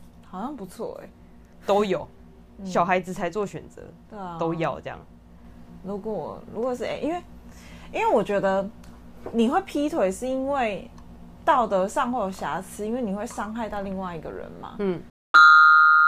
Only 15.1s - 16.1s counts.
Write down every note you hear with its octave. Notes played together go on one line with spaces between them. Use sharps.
D#6 F6 F#6